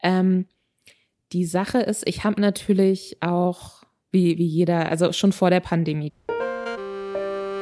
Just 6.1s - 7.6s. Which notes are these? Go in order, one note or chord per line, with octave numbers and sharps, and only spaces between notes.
A#4
A#3 C5
A#3
G3
D5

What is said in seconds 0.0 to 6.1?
Ähm, die Sache ist, ich habe natürlich auch, wie, wie jeder, also schon vor der Pandemie